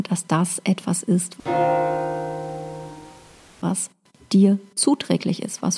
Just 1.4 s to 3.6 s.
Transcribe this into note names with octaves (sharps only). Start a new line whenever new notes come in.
D#3 C4 D4 F4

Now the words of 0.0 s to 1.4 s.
dass das etwas ist,